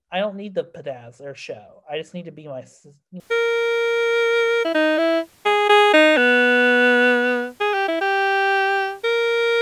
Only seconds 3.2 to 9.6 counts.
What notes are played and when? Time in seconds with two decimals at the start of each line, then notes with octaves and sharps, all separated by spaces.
3.31 A#4
4.65 E4
4.74 D#4
4.98 E4
5.45 G#4
5.69 G#4
5.93 D#4
6.17 B3
7.61 G#4
7.74 G4
7.88 E4
8.01 G4
9.04 A#4